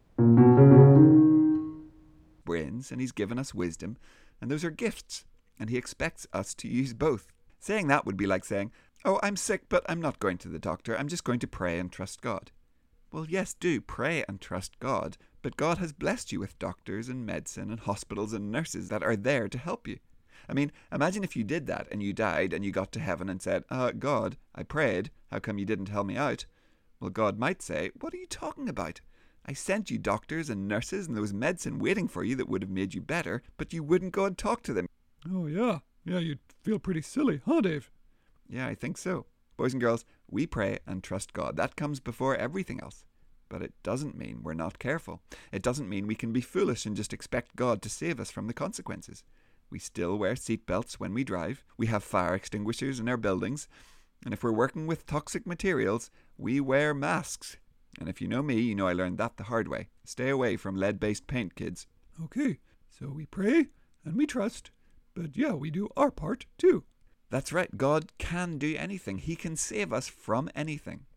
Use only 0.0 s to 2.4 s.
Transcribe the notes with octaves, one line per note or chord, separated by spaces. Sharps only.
A#2
B2
C#3
B2
C#3
D#3